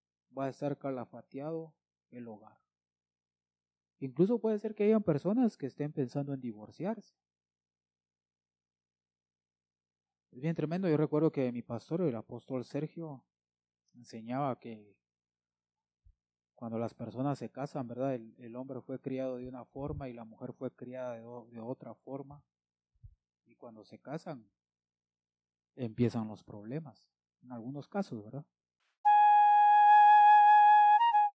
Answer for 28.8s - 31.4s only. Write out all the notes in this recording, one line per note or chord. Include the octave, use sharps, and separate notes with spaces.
G#5
A#5
G#5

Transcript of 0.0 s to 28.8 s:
va a estar calafateado el hogar. Incluso puede ser que hayan personas que estén pensando en divorciarse. Es bien tremendo. Yo recuerdo que mi pastor, el apóstol Sergio, enseñaba que cuando las personas se casan, ¿verdad? El, hombre fue criado de una forma y la mujer fue criada de, de otra forma. Y cuando se casan, empiezan los problemas. En algunos casos, ¿verdad?